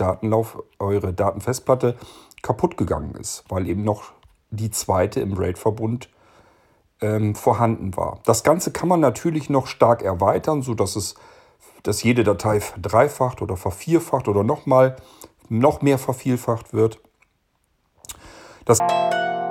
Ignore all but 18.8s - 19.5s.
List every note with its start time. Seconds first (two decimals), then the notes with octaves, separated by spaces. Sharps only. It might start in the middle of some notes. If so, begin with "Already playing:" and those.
Already playing: C3 F3 A#3
18.89 E5
19.11 F#5